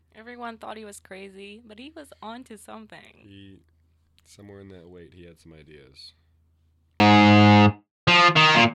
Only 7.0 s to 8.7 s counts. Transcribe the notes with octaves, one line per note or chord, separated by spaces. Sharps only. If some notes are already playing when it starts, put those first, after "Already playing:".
Already playing: G#2
F3
D#3
A#2